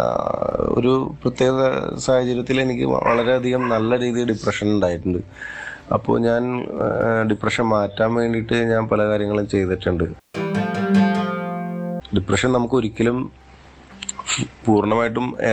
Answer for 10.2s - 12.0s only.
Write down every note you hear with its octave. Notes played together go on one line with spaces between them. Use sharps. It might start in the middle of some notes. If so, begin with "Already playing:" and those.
E3 G3
F3 A3
G3 A#3
F3 A3
F3 A3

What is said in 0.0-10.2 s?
ഒരു പ്രത്യേക സാഹചര്യത്തിൽ എനിക്ക് വളരെയധികം നല്ല രീതിയിൽ ഡിപ്രഷൻ ഉണ്ടായിട്ടുണ്ട്. അപ്പോൾ ഞാൻ ഡിപ്രഷൻ മാറ്റാൻ വേണ്ടിയിട്ട് ഞാൻ പല കാര്യങ്ങളും ചെയ്തിട്ടുണ്ട്.